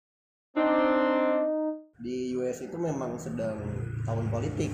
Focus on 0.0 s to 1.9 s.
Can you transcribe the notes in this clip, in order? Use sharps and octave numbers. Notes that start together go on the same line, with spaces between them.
C4 D4 D#4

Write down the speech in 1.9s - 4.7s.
di US itu memang sedang tahun politik